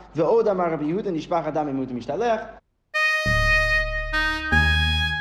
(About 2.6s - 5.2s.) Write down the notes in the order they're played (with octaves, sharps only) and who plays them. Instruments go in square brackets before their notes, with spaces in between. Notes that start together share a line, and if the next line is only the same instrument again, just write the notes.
[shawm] D#5
[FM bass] D1
[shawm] D#4
[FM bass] D#2 [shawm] G#5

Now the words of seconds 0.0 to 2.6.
ועוד אמר רבי יהודה, נשפך אדם ימות המשתלח,